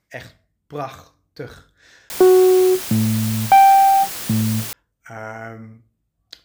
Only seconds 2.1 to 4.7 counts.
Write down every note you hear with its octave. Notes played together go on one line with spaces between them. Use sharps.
F#4
A2
G5
A2